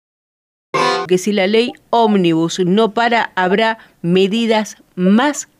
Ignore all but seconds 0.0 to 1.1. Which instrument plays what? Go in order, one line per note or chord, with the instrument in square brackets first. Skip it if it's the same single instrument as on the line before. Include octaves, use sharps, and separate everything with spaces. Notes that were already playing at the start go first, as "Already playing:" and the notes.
[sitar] F3 B3 [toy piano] G4 D6